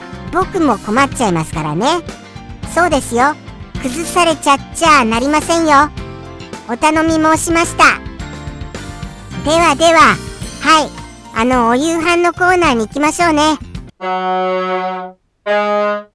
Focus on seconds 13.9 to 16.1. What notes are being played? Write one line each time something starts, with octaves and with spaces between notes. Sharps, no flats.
F#3
G#3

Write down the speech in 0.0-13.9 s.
僕も困っちゃいますからね。そうですよ。崩されちゃっちゃなりませんよ。お頼み申しました。ではでははい。あのお夕飯のコーナーに行きましょうね。